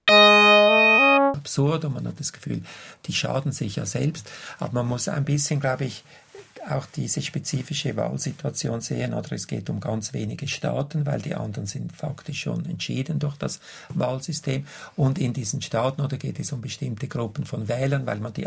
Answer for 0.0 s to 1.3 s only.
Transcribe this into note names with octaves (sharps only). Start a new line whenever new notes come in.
G#3 D#5
A3
C#4